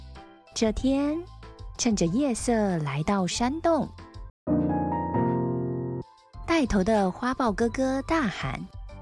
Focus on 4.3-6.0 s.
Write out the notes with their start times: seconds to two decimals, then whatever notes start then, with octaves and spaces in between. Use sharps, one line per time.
4.47 F2 D3 F3 A#3 D#4 D#5
4.69 G#5
4.92 A#5
5.14 C3 F3 A#3 A#5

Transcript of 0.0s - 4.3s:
这天，趁着夜色来到山洞。